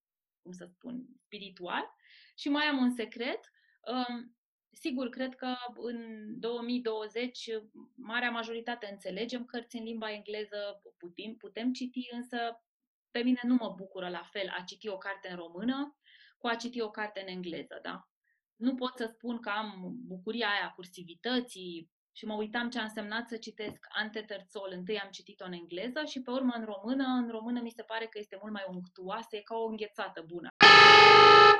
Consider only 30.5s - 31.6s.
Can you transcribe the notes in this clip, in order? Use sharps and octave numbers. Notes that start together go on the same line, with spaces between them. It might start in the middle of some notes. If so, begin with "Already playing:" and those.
G#4 A4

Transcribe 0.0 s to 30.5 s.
cum să spun, spiritual. Și mai am un secret. Uh, Sigur, cred că în 2020 marea majoritate înțelegem cărți în limba engleză, putem, putem citi, însă pe mine nu mă bucură la fel a citi o carte în română cu a citi o carte în engleză, da? Nu pot să spun că am bucuria aia cursivității, și mă uitam ce a însemnat să citesc Ante Terțol. Întâi am citit-o în engleză și pe urmă în română. În română mi se pare că este mult mai unctuoasă, e ca o înghețată bună